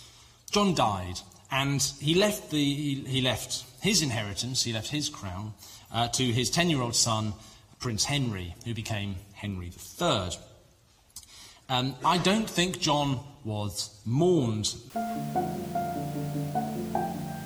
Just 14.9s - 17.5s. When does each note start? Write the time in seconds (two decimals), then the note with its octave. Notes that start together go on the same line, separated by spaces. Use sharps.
14.94 A3 F5
15.16 D3
15.35 F2 F#5
15.55 F2
15.75 F2 F5
15.96 D3
16.15 D3
16.35 D3
16.54 A3 F#5
16.76 F2
16.95 F2 G5
17.15 D3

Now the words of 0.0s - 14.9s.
John died, and he left, the, he, he left his inheritance, he left his crown, uh, to his 10 year old son, Prince Henry, who became Henry III. Um, I don't think John was mourned